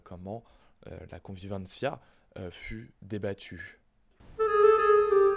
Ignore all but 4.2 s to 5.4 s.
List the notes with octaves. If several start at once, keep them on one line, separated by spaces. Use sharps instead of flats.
A4
G#4
A4
G#4
G4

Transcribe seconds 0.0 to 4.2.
Comment euh, la convivencia fut débattue?